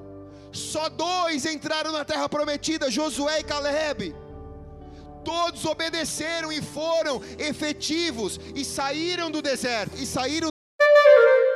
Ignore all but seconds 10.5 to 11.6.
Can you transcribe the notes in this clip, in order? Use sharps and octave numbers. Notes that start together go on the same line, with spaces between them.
D5
D5
C5
A#4
C5